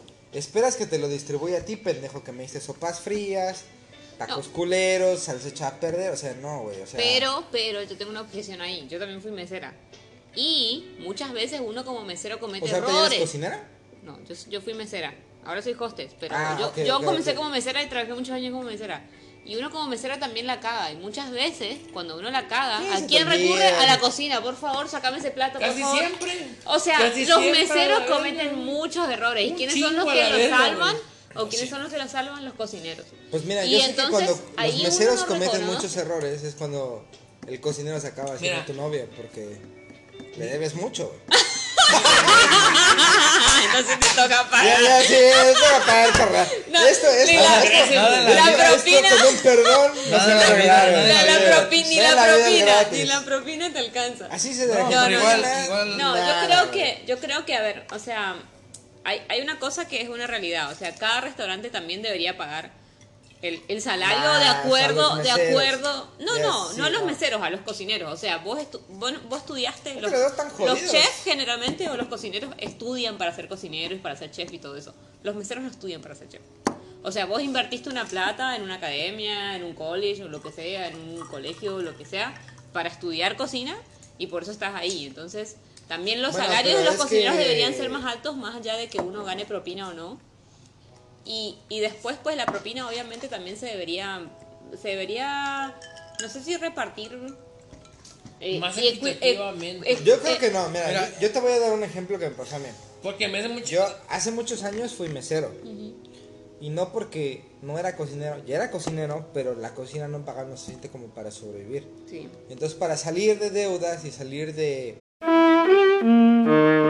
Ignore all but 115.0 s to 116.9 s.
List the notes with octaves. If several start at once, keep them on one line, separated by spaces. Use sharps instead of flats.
E4
G4
A#3
D#3